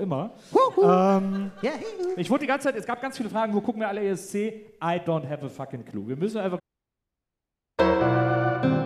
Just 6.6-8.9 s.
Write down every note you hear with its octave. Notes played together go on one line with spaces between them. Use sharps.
D#2 F#3 E4 A#4 C5 C#5
B2 F4 D5 F#5
G2 C3 D#3 C4